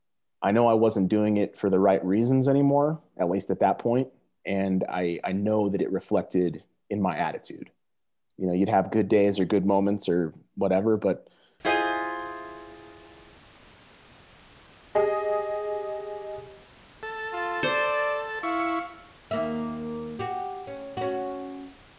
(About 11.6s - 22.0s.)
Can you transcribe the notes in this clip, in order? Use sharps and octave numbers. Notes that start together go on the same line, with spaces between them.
E4 F4 G#4 C5 D#5 G#5
G4 G#4 D#5
A4
F4
C5 D5
E4 F5 C#6
D#2 A#3 E5
F#4 G4
C#4
C#4 F#4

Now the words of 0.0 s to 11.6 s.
I know I wasn't doing it for the right reasons anymore, at least at that point. And I, I know that it reflected in my attitude. You know, you'd have good days or good moments or whatever, but